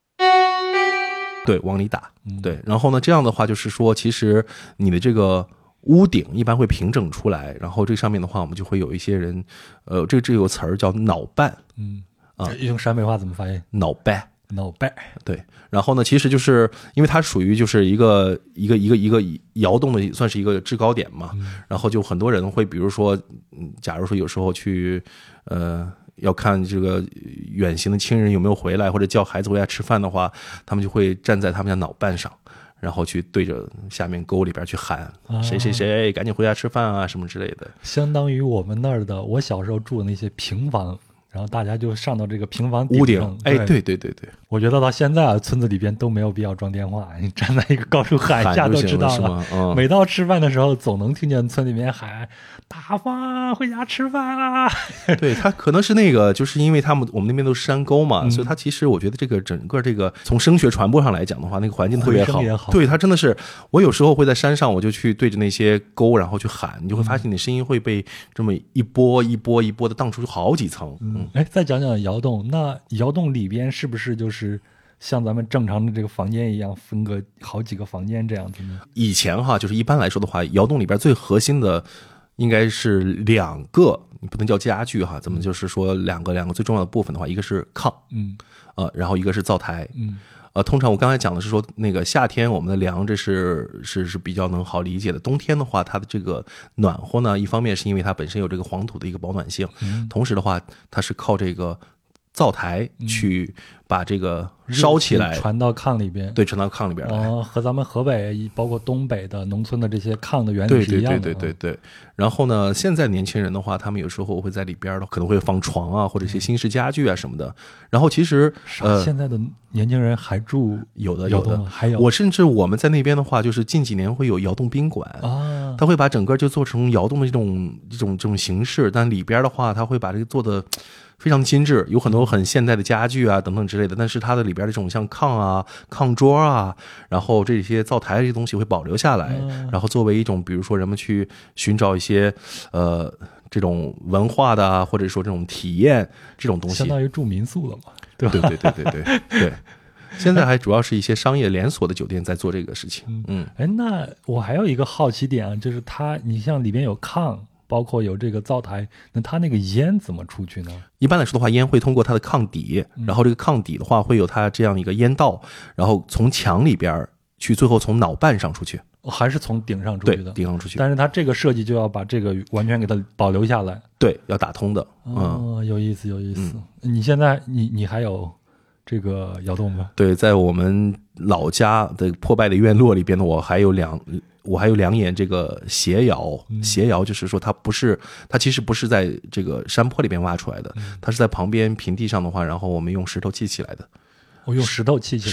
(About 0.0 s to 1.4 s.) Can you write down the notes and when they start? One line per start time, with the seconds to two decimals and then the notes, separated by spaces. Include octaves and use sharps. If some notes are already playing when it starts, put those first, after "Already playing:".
0.20 F#4
0.73 G4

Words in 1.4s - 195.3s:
对，往里打。嗯对，然后呢，这样的话就是说，其实你的这个屋顶一般会平整出来，然后这上面的话，我们就会有一些人，呃，这这有个词儿叫脑瓣，嗯啊用陕北话怎么发音？脑瓣。脑袋。对，然后呢，其实就是因为它属于就是一个一个一个一个窑洞的，算是一个制高点嘛。然后就很多人会，比如说，嗯，假如说有时候去，呃，要看这个远行的亲人有没有回来，或者叫孩子回家吃饭的话，他们就会站在他们家脑瓣上。然后去对着下面沟里边去喊啊谁谁谁，赶紧回家吃饭啊，什么之类的。相当于我们那儿的，我小时候住的那些平房，然后大家就上到这个平房屋顶。上，哎，对对对对，我觉得到现在啊，村子里边都没有必要装电话，你站在一个高处喊一下就知道了。每到吃饭的时候，总能听见村里面喊“大方回家吃饭啦对，他可能是那个，就是因为他们我们那边都是山沟嘛，嗯。所以它其实我觉得这个整个这个从声学传播上来讲的话，那个环境特别好。对，它真的是，我有时候会在山上，我就去对着那些沟，然后去喊，你就会发现你声音会被这么一波一波一波的荡出去好几层。”。嗯，哎，再讲讲窑洞，那窑洞里边是不是就是像咱们正常的这个房间一样，分个好几个房间这样子呢？以前哈，就是一般来说的话，窑洞里边最核心的应该是两个，你不能叫家具哈，咱们就是说两个两个最重要的部分的话，一个是炕，嗯。呃，然后一个是灶台，嗯呃，通常我刚才讲的是说，那个夏天我们的凉，这是是是比较能好理解的。冬天的话，它的这个暖和呢，一方面是因为它本身有这个黄土的一个保暖性，同时的话，它是靠这个灶台去把这个烧起来，传到炕里边。对，传到炕里边来。哦，和咱们河北包括东北的农村的这些炕的原理对对是一样的。对对对对。然后呢，现在年轻人的话，他们有时候会在里边的可能会放床啊，或者一些新式家具啊什么的。然后其实呃，现在的年轻人还住有的有的还有我甚至我们在那边的话，就是近几年会有窑洞宾馆。啊，他会把整个就做成窑洞的这种这种这种形式，但里边的话，他会把这个做的非常精致，有很多很现代的家具啊等等之类的。但是它的里边的这种像炕啊、炕桌啊，然后这些灶台这些东西会保留下来，然后作为一种比如说人们去寻找一些呃这种文化的啊，或者说这种体验这种东西相。当于住民宿了嘛，对吧？对对对对对对。现在还主要是一些商业连锁的酒店在做这个事情，嗯，哎，那我还有一个好奇点啊，就是它，你像里边有炕，包括有这个灶台，那它那个烟怎么出去呢？一般来说的话，烟会通过它的炕底，然后这个炕底的话会有它这样一个烟道，然后从墙里边去，最后从脑瓣上出去，哦还是从顶上出去的？，顶上出去，但是它这个设计就要把这个完全给它保留下来。对，要打通的，嗯，哦，有意思，有意思。你现在你你还有这个窑洞吗？对，在我们老家的破败的院落里边呢，我还有两，我还有两眼这个斜窑，斜窑就是说它不是，它其实不是在这个山坡里边挖出来的，它是在旁边平地上的话，然后我们用石头砌起来的。我用石头砌起来。